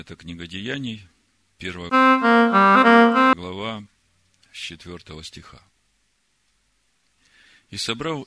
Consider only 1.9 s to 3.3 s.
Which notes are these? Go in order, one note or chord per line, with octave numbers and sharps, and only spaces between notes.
C4
A#3
G3
C4
A#3
C4